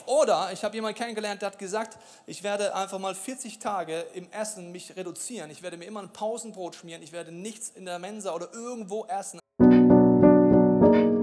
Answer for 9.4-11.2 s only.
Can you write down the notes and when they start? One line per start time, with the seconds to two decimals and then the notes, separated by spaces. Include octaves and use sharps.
9.59 B2 F#3 B3 D4
9.90 B2 F#3 B3 D4
10.20 B2 F#3 B3 D4
10.50 B2 F#3 B3 D4
10.81 A#3 D#4 G#4 D5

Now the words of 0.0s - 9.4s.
Oder ich habe jemanden kennengelernt, der hat gesagt, ich werde einfach mal 40 Tage im Essen mich reduzieren. Ich werde mir immer ein Pausenbrot schmieren. Ich werde nichts in der Mensa oder irgendwo essen.